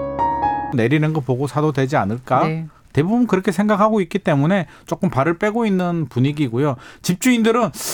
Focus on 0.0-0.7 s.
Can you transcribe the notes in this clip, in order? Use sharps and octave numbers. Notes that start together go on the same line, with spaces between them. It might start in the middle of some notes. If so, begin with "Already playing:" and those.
Already playing: C#2 C#5
A#5
G#5